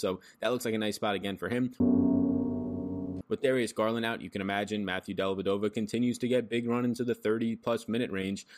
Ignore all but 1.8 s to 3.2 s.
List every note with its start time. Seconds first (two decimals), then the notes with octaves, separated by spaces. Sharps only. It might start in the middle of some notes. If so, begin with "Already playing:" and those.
Already playing: G1 F#2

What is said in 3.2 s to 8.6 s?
With Darius Garland out, you can imagine Matthew Dellavedova continues to get big run into the 30 plus minute range.